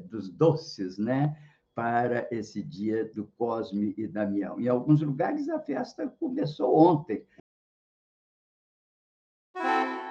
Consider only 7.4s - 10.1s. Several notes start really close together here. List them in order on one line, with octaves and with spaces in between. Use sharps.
F#4 E4 C4 A4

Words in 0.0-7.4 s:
dos doces, né? para esse dia do Cosme e Damião. Em alguns lugares a festa começou ontem,